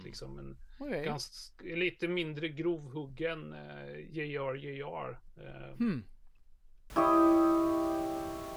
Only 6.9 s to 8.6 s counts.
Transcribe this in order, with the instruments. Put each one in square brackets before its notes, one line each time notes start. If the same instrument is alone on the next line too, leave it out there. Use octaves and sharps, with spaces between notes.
[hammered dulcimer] E4 G4 C#5 D#5